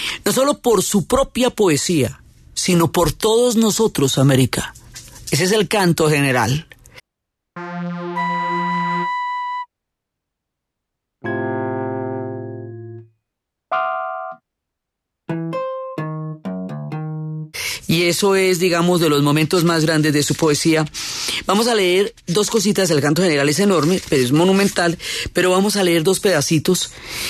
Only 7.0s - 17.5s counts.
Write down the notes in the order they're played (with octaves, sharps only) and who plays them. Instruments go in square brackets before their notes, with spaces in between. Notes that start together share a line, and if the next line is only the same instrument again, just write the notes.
[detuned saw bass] F3
[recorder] B5
[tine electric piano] A2 F4 G#6 [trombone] C3
[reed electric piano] E5 F#5 C6 D6 D#6 F6
[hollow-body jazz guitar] E3
C5
D#3
F#2
D2
D#3